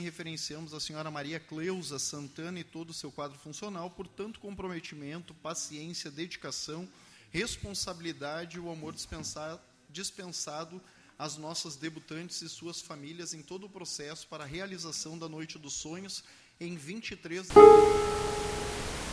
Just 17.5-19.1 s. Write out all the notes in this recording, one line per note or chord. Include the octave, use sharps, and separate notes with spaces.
G#4 A4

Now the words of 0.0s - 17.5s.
referenciamos a senhora Maria Cleusa Santana e todo o seu quadro funcional por tanto comprometimento, paciência, dedicação, responsabilidade e o amor dispensado as nossas debutantes e suas famílias em todo o processo para a realização da Noite dos Sonhos em 23